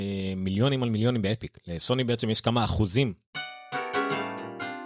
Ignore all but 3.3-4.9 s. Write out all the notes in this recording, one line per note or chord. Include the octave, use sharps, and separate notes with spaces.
D5 D#5 F#5
B3 E4 F#4 G4 A4 A#4
G#3 B3 C#4 F#4 G4 E5
A2 G3 A3 D#4 F5 A5
A#2
C4 D4 F4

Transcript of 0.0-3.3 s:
מיליונים על מיליונים באפיק לסוני בעצם יש כמה אחוזים